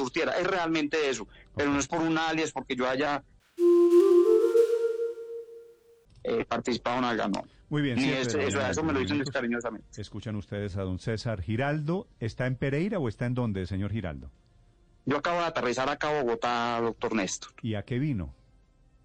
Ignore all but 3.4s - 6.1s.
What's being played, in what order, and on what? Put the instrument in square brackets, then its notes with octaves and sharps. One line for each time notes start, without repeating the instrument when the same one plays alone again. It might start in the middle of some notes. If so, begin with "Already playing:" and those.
[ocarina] F4
F4
G4
F4
A4
A#4
A#4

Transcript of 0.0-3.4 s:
surtiera. Es realmente eso, pero no es por un alias porque yo haya